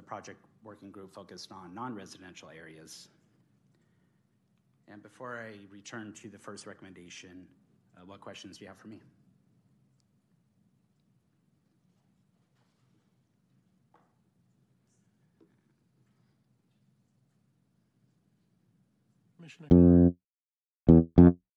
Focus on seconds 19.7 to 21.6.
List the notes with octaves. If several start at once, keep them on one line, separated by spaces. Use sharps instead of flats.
F2
E2
F2